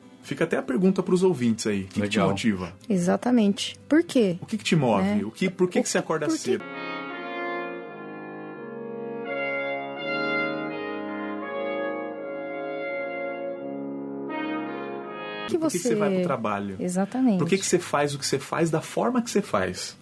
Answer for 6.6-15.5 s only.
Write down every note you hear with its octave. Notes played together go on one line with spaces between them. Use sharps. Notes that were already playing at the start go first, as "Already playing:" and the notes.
Already playing: F2 C#3 F3 C#4
D#4
F2 F3 A#3 C#4 F4
G#1 G#2 D#3 C#4 F4
C#2 C#3 A#3 C#4
C#2 C#3 G#3 C#4 C#5 F5
D#2 C#3 G#3 C#4 C#5 F5
G#2 G#3 C#4 A#4 D#5
F4 A#4
G#1 G#2 F3 A#3 G#4 C#5
G#1 G#2 G#3 C#4 C#5 F5
A#1 A#2 F3 C#4
C#2 C#3 F3
C#2 C#3 A#3 C#4 D#4
F4
G#1 G#2 F3 D#4 G#4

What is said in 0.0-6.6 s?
Fica até a pergunta para os ouvintes aí. O que, que, te motiva? Exatamente. Por quê? O que, que te move? É. O que, por que, o, que você acorda por cedo?